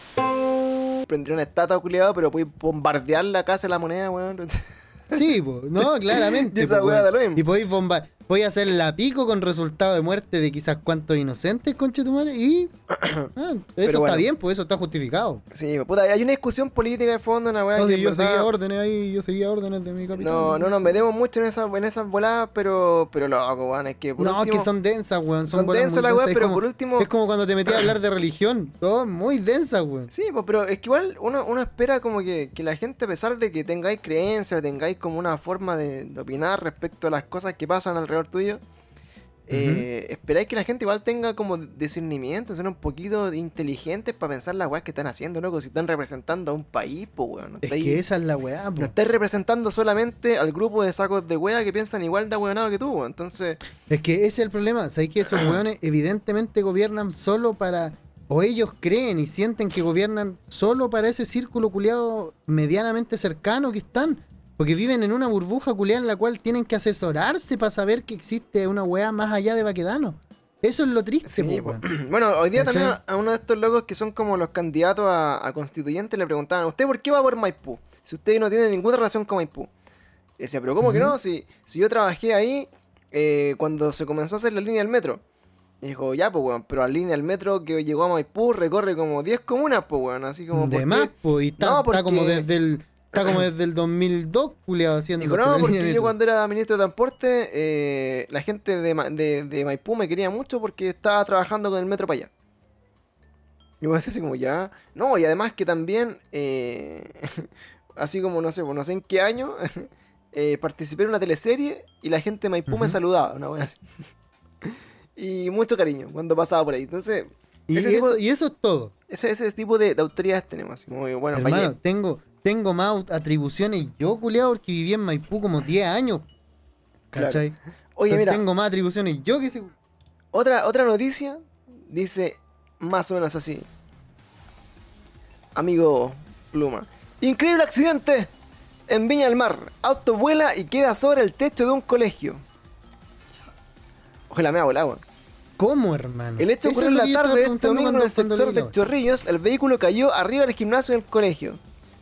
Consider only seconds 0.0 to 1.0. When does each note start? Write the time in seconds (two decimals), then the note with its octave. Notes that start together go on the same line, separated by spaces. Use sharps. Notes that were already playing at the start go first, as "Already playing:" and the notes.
0.17 C4